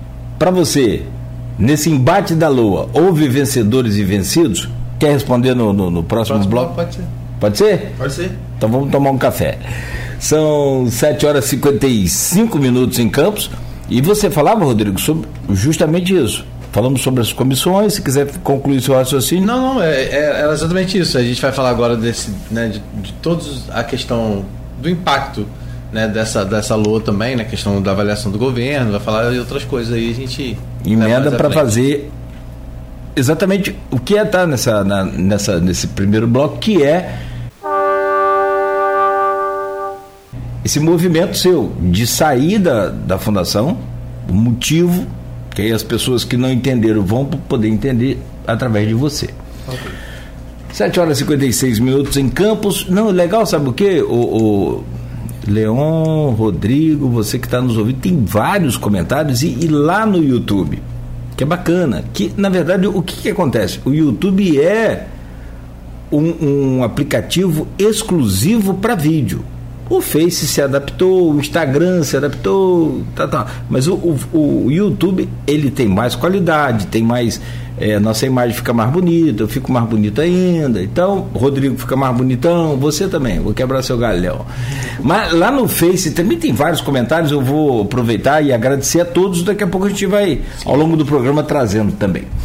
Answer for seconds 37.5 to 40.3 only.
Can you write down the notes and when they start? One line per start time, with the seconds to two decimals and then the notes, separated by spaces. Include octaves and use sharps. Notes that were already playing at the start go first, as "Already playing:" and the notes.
37.64 D4 G4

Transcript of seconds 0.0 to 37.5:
para você, nesse embate da Lua, houve vencedores e vencidos? Quer responder no, no, no próximo, próximo bloco? Pode ser. Pode ser? Pode ser. Então vamos tomar um café. São 7 horas e 55 minutos em Campos. E você falava, Rodrigo, sobre justamente isso. Falamos sobre as comissões, se quiser concluir seu raciocínio. Não, não, é, é, é exatamente isso. A gente vai falar agora desse, né, de, de todos a questão do impacto né, dessa, dessa lua também, na né, questão da avaliação do governo, vai falar de outras coisas aí, a gente. Emenda para fazer exatamente o que é estar tá nessa, na, nessa, nesse primeiro bloco, que é